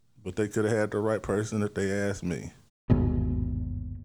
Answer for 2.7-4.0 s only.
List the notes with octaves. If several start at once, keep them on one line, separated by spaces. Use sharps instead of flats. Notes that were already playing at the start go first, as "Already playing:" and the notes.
G1 D#2 G#2 B2